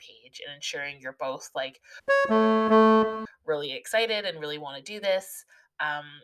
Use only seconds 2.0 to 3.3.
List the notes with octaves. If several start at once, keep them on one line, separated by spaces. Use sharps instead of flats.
C#5
A3
A3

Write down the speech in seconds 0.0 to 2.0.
page and ensuring you're both like